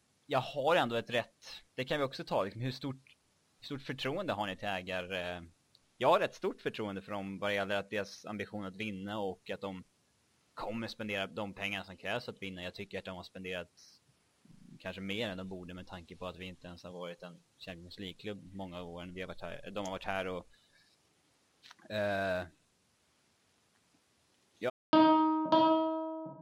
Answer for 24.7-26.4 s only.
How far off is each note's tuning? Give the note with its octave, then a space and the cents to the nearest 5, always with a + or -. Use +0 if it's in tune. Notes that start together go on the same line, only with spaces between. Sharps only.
D#4 +15
D#4 +45